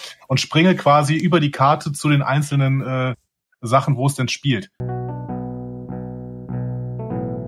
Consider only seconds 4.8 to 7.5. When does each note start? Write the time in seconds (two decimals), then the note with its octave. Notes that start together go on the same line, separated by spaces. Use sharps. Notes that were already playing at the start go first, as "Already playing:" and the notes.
Already playing: B1 B2
4.89 F#4
5.09 D4
5.29 B1 B2 B3
5.89 B1 B2
6.49 B1 B2
6.99 A3
7.10 B1 A2 E3 B3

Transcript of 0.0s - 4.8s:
und springe quasi über die Karte zu den einzelnen äh, Sachen, wo es denn spielt.